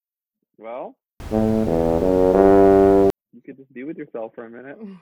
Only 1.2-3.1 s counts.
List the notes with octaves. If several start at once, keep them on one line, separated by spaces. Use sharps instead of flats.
A2
E2
F#2
G2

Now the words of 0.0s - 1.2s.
well,